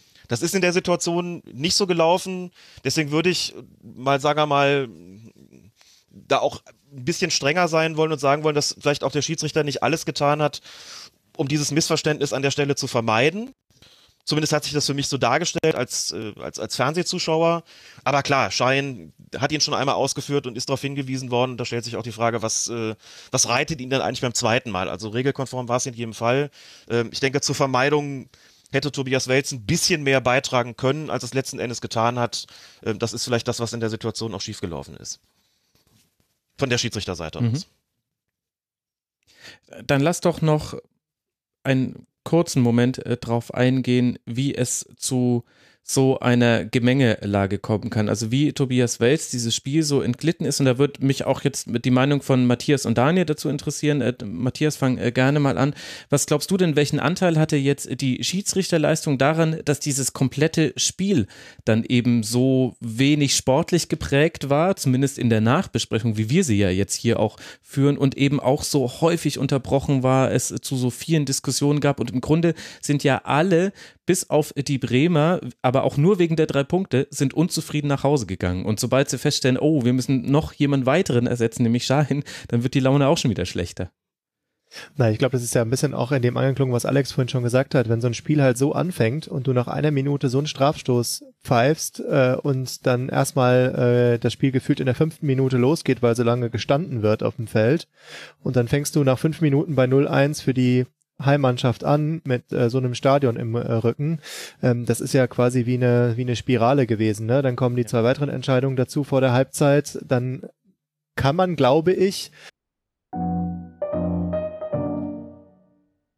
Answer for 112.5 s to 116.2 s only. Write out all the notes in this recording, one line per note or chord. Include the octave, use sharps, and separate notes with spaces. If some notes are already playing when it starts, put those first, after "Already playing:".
F2 F3 B3 D4 F#5
D5
F2 F3 B3 D4 D#5
D#5
D#5
F#2 D3 F#3 A#3 D5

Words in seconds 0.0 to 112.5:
Das ist in der Situation nicht so gelaufen. Deswegen würde ich mal, sagen wir mal, da auch ein bisschen strenger sein wollen und sagen wollen, dass vielleicht auch der Schiedsrichter nicht alles getan hat, um dieses Missverständnis an der Stelle zu vermeiden. Zumindest hat sich das für mich so dargestellt als, äh, als, als Fernsehzuschauer. Aber klar, Schein hat ihn schon einmal ausgeführt und ist darauf hingewiesen worden. Da stellt sich auch die Frage, was, äh, was reitet ihn denn eigentlich beim zweiten Mal? Also regelkonform war es in jedem Fall. Ähm, ich denke, zur Vermeidung hätte Tobias Welz ein bisschen mehr beitragen können, als es letzten Endes getan hat. Ähm, das ist vielleicht das, was in der Situation auch schiefgelaufen ist. Von der Schiedsrichterseite mhm. aus. Dann lass doch noch einen kurzen Moment äh, drauf eingehen, wie es zu so einer Gemengelage kommen kann. Also wie Tobias Wels dieses Spiel so entglitten ist und da wird mich auch jetzt die Meinung von Matthias und Daniel dazu interessieren. Äh, Matthias, fang äh, gerne mal an. Was glaubst du denn, welchen Anteil hatte jetzt die Schiedsrichterleistung daran, dass dieses komplette Spiel dann eben so wenig sportlich geprägt war, zumindest in der Nachbesprechung, wie wir sie ja jetzt hier auch führen und eben auch so häufig unterbrochen war, es zu so vielen Diskussionen gab und im Grunde sind ja alle bis auf die Bremer, aber auch nur wegen der drei Punkte, sind unzufrieden nach Hause gegangen. Und sobald sie feststellen, oh, wir müssen noch jemand weiteren ersetzen, nämlich Shahin, dann wird die Laune auch schon wieder schlechter. Na, ich glaube, das ist ja ein bisschen auch in dem angeklungen, was Alex vorhin schon gesagt hat. Wenn so ein Spiel halt so anfängt und du nach einer Minute so einen Strafstoß pfeifst äh, und dann erstmal äh, das Spiel gefühlt in der fünften Minute losgeht, weil so lange gestanden wird auf dem Feld und dann fängst du nach fünf Minuten bei 0-1 für die Heimmannschaft an mit äh, so einem Stadion im äh, Rücken. Ähm, das ist ja quasi wie eine wie eine Spirale gewesen. Ne? Dann kommen die zwei weiteren Entscheidungen dazu vor der Halbzeit. Dann kann man, glaube ich,